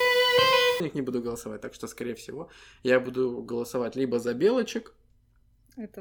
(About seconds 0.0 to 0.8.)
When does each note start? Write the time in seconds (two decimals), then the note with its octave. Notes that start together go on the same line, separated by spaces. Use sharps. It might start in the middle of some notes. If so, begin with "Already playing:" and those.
Already playing: B4
0.39 C5
0.53 B4